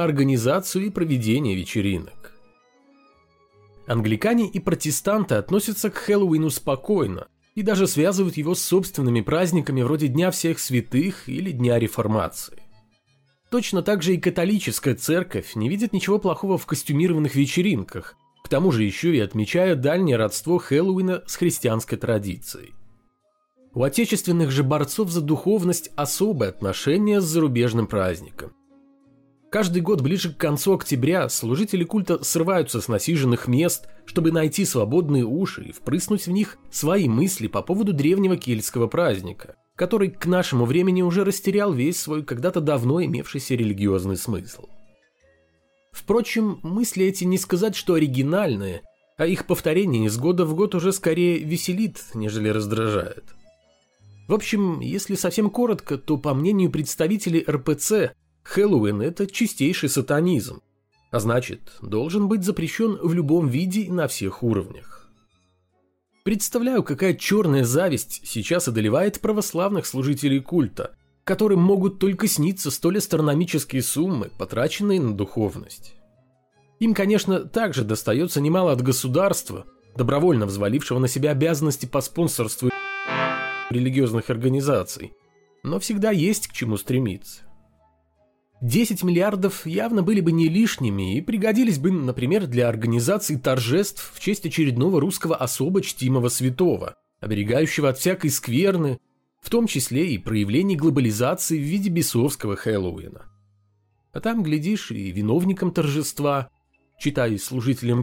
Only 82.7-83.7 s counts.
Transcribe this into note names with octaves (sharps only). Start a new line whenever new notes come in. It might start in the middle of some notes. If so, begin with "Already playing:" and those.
Already playing: G4
C3 E3 A3